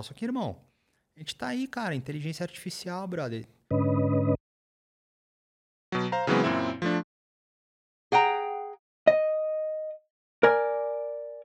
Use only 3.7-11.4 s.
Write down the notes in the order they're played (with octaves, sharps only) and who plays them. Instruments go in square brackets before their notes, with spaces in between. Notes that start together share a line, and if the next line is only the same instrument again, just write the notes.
[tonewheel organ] G#2 D3 C#4 B4 D#5
[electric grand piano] B2 F#3
C5 F5 A#5
C#3 E3 F#3 G#3 B3 C4
F#2 A#2 C4 E4
F3 A3 D4
[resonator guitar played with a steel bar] G#4 F#5 G5 A#5
[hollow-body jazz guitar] D#5
A#4 D5 G#5